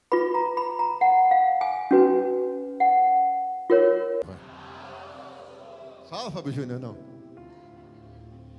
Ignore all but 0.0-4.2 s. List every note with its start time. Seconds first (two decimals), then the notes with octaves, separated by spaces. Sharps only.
0.12 F4 B4 B5
0.34 A#5
0.57 B5
0.79 A#5
1.01 F#5
1.31 F5
1.61 G#5
1.91 C#4 F#4 B4
2.80 F#5
3.70 F4 A#4 C#5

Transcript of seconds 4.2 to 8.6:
vai. Fala, Fábio Júnior, não.